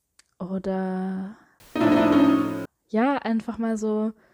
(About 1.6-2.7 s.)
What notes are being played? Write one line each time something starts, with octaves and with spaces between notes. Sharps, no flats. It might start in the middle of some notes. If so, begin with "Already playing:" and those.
D#4
A2 F3 D4 E4
D#4
D4 E4
C#4 D#4